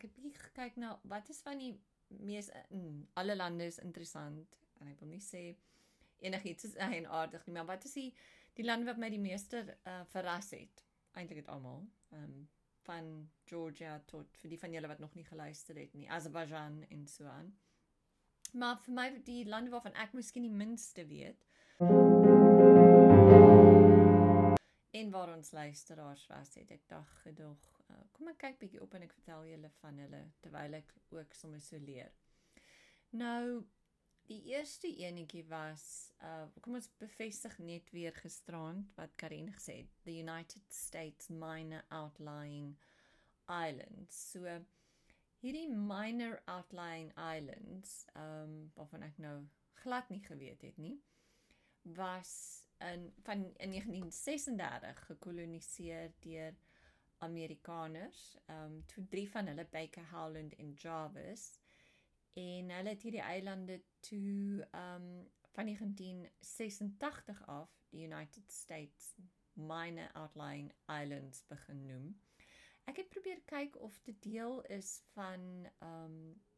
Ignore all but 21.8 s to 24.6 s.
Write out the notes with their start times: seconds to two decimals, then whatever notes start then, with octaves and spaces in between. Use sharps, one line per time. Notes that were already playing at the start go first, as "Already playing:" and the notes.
Already playing: F3
21.89 G#3 C4
22.07 F3
22.23 G#3 C4
22.41 F3
22.58 G#3 C4
22.76 F3
22.92 G#3 C4
23.10 G2
23.27 F3 G#3
23.45 G2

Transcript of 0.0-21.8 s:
het bietjie gekyk na wat is van die mees mm, alle lande is interessant en ek wil nie sê enigiets is en aardig nie, maar wat is die die lande wat my die meeste uh, verras het? Eintlik het almal. Um, van Georgia tot vir die van julle wat nog nie geluister het nie, Azerbaijan en so aan. Maar vir my die lande waarvan ek miskien die minste weet